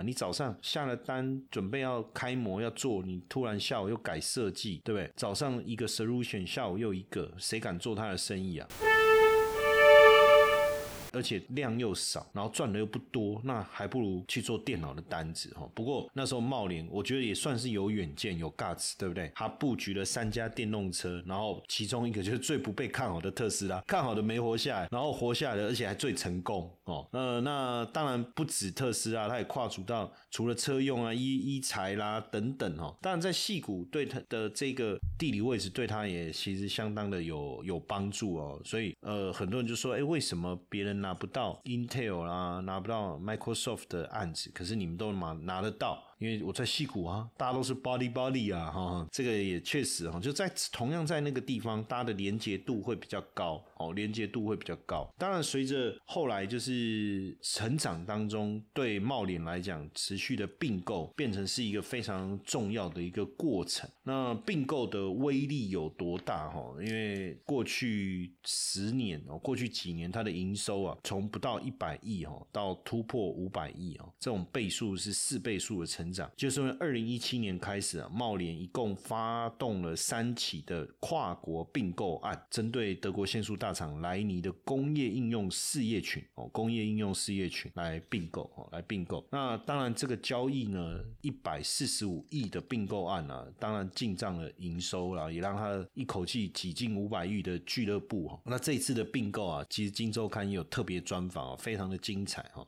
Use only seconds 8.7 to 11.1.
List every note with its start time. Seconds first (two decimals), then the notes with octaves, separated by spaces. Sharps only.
8.84 A4
9.54 A4 D5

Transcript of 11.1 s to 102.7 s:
而且量又少，然后赚的又不多，那还不如去做电脑的单子哈。不过那时候茂林，我觉得也算是有远见、有 guts，对不对？他布局了三家电动车，然后其中一个就是最不被看好的特斯拉，看好的没活下来，然后活下来的，而且还最成功哦。呃，那当然不止特斯拉，他也跨足到除了车用啊、医医材啦等等哦。当然在细股对他的这个地理位置，对他也其实相当的有有帮助哦。所以呃，很多人就说，哎，为什么别人拿不到 Intel 啦，拿不到 Microsoft 的案子，可是你们都拿拿得到？因为我在戏谷啊，大家都是 body body 啊，哈，这个也确实哈，就在同样在那个地方，大家的连接度会比较高，哦，连接度会比较高。当然，随着后来就是成长当中，对茂联来讲，持续的并购变成是一个非常重要的一个过程。那并购的威力有多大？哈，因为过去十年哦，过去几年它的营收啊，从不到一百亿哦，到突破五百亿啊，这种倍数是四倍数的成。成长就是从二零一七年开始啊，茂联一共发动了三起的跨国并购案，针对德国限速大厂莱尼的工业应用事业群哦，工业应用事业群来并购哦，来并购。那当然，这个交易呢，一百四十五亿的并购案啊，当然进账了营收了，也让他一口气挤进五百亿的俱乐部哈。那这一次的并购啊，其实《金周刊》也有特别专访啊，非常的精彩哈。